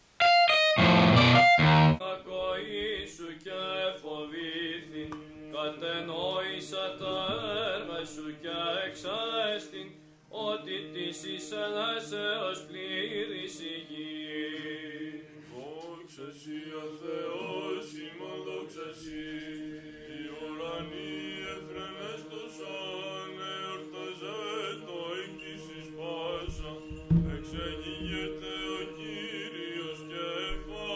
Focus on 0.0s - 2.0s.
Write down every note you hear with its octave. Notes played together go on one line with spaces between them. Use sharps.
F5
D#5
A2 F3
B2 D5
F5
D#2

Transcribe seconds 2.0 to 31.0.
ακοή σου και φοβήθη, κατενόησα τα έργα σου και εξαέστην, ότι της εισελέσεως πλήρης η γη. Δόξα Σοι ο Θεός ημών δόξα Σοι, οι ουρανοί εφρενέστοσαν,